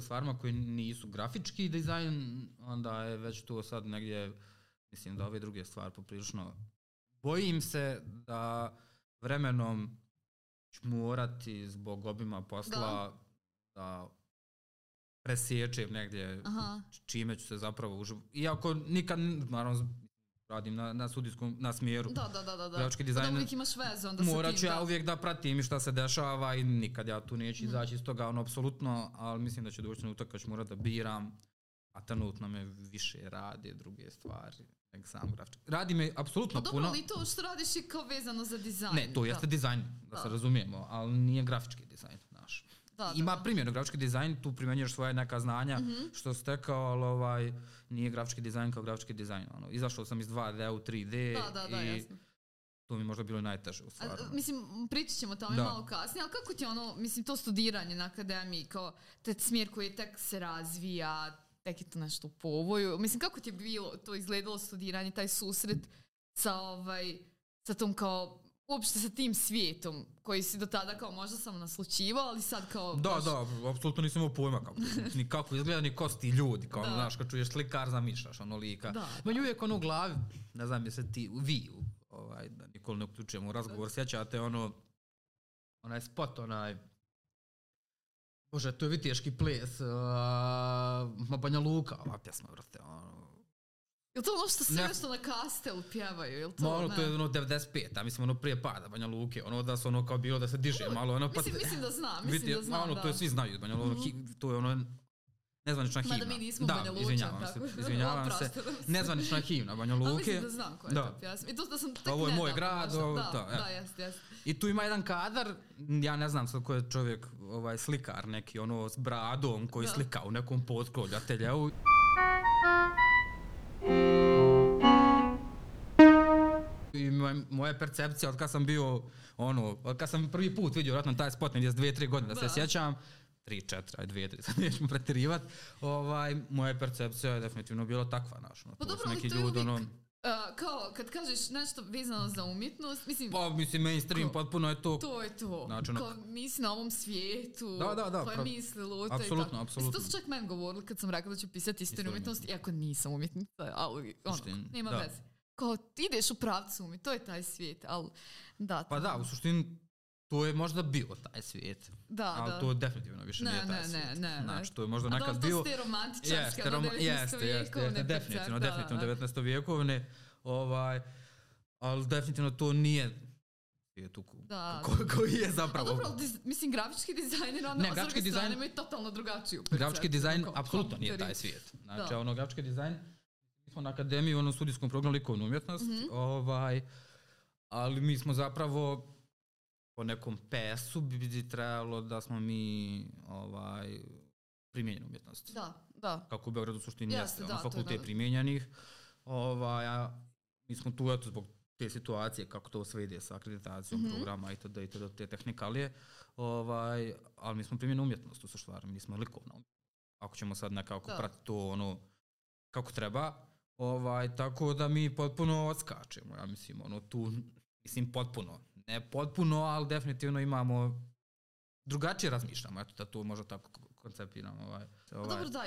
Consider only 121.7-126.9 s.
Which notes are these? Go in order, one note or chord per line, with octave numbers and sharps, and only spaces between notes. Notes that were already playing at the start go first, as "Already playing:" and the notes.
D6
F#4
A#5
F4
B5
F3 C4 G4
C3
B3 C#4
D#4